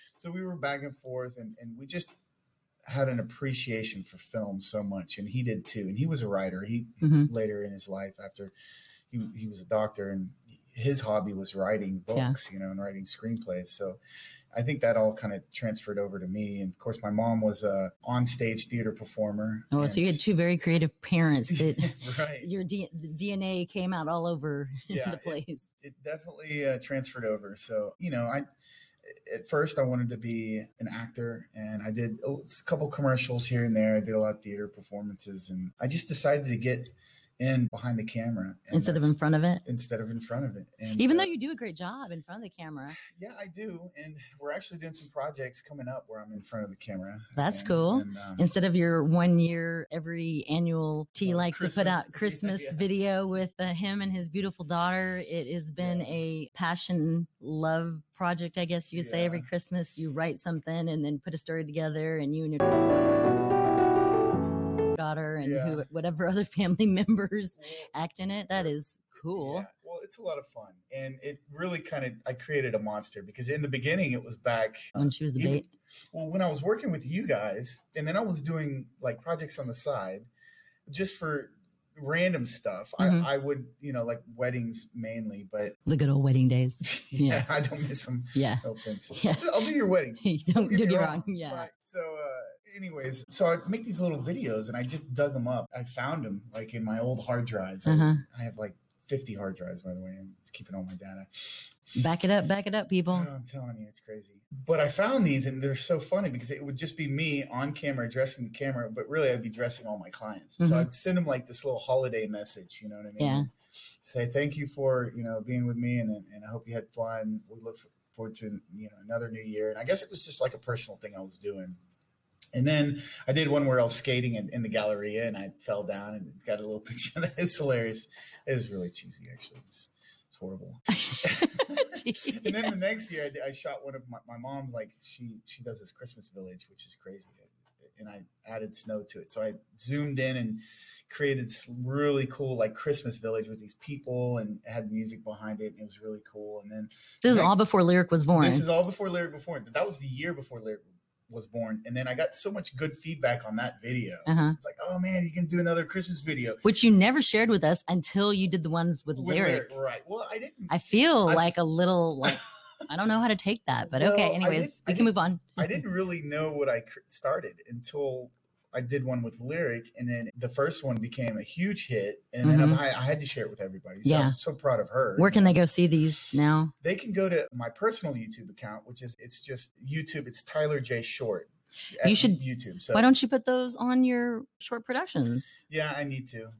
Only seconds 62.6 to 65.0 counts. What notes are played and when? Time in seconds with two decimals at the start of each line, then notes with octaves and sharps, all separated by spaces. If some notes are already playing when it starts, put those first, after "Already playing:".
Already playing: A2 E3 B3 F#4 G4 C#5 D5
62.72 E4
62.89 D4
63.06 D4
63.24 B2 G3 B3 F#4
63.37 F#4
63.50 G4
63.64 E4
63.78 F#4
63.95 G4
64.13 A4
64.30 F#2 E3 A3
64.78 A4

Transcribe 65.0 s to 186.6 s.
daughter and who, whatever other family members act in it. That is cool. Yeah. Well, it's a lot of fun, and it really kind of I created a monster because in the beginning it was back when she was a bait. Well, when I was working with you guys, and then I was doing like projects on the side, just for random stuff. Mm-hmm. I, I, would, you know, like weddings mainly, but the good old wedding days. yeah, yeah, I don't miss them. Yeah, no offense. Yeah. I'll do your wedding. don't, don't get me wrong. wrong. Yeah. Right. So, uh, anyways, so I make these little videos, and I just dug them up. I found them like in my old hard drives. Uh-huh. I, I have like 50 hard drives, by the way. I'm keeping all my data. Back it up, back it up, people. I'm telling you, it's crazy. But I found these and they're so funny because it would just be me on camera addressing the camera, but really I'd be dressing all my clients. Mm-hmm. So I'd send them like this little holiday message, you know what I mean? Yeah. Say thank you for, you know, being with me and, and I hope you had fun. We look forward to, you know, another new year. And I guess it was just like a personal thing I was doing. And then I did one where I was skating in, in the Galleria and I fell down and got a little picture. That is hilarious. It was really cheesy, actually. It was, it's horrible. and then the next year, I, did, I shot one of my, my mom. Like she she does this Christmas village, which is crazy, and I added snow to it. So I zoomed in and created this really cool like Christmas village with these people and had music behind it. And it was really cool. And then this is all before Lyric was born. This is all before Lyric before. That was the year before Lyric was born. And then I got so much good feedback on that video. Uh-huh. It's like, oh man, you can do another Christmas video. Which you never shared with us until you did the ones with, with lyric. lyric. Right. Well, I didn't. I feel I, like a little like. I don't know how to take that, but well, okay. Anyways, we can move on. I didn't really know what I started until I did one with Lyric, and then the first one became a huge hit, and mm-hmm. then I, I, had to share it with everybody. So yeah. I was so proud of her. Where can they go see these now? They can go to my personal YouTube account, which is it's just YouTube. It's Tyler J Short you should YouTube. So why don't you put those on your short productions? Yeah, I need to.